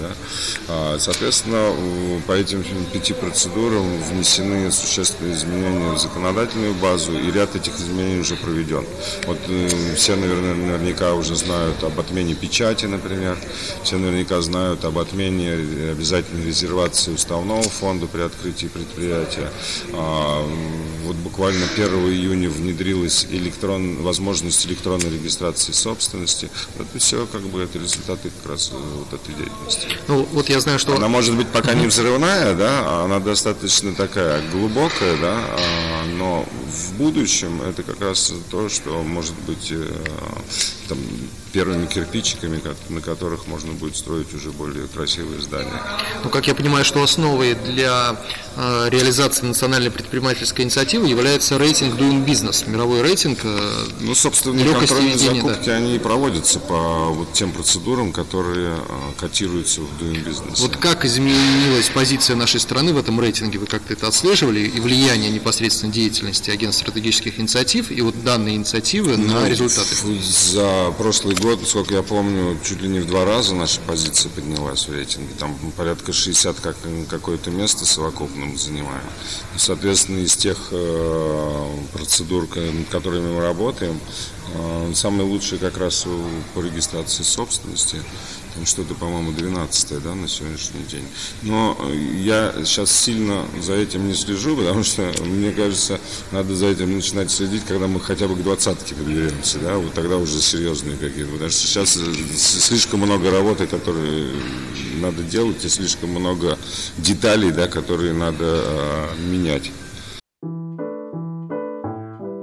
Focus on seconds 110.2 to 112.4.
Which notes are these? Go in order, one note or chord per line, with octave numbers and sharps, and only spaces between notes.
E3
A3 D4 B4
E3
A3 D4 B4
A2
G3 E4 B4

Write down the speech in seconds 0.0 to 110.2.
Да. Соответственно, по этим пяти процедурам внесены существенные изменения в законодательную базу, и ряд этих изменений уже проведен. Вот э, все наверное, наверняка уже знают об отмене печати, например. Все наверняка знают об отмене обязательной резервации уставного фонда при открытии предприятия. А, вот буквально 1 июня внедрилась электрон, возможность электронной регистрации собственности. Это все как бы это результаты как раз вот этой деятельности. Ну, вот я знаю, что... Она может быть пока не взрывная, да, она достаточно такая глубокая, да, а, но в будущем. Это как раз то, что может быть э, там, первыми кирпичиками, на которых можно будет строить уже более красивые здания. Ну, как я понимаю, что основой для э, реализации национальной предпринимательской инициативы является рейтинг Doing Business, мировой рейтинг. Э, ну, собственно, контрольные закупки, да. они проводятся по вот тем процедурам, которые э, котируются в Doing Business. Вот как изменилась позиция нашей страны в этом рейтинге? Вы как-то это отслеживали? И влияние непосредственно деятельности агентств стратегических инициатив и вот данные инициативы ну, на результаты? За прошлый год, сколько я помню, чуть ли не в два раза наша позиция поднялась в рейтинге. Там порядка 60 как, какое-то место совокупно мы занимаем. И, соответственно, из тех э, процедур, которыми мы работаем, э, самые лучшие как раз по регистрации собственности. Там что-то, по-моему, 12 да, на сегодняшний день. Но я сейчас сильно за этим не слежу, потому что, мне кажется, надо за этим начинать следить, когда мы хотя бы к двадцатке подберемся, да, вот тогда уже серьезные какие-то. Потому что сейчас слишком много работы, которые надо делать, и слишком много деталей, да, которые надо а, менять.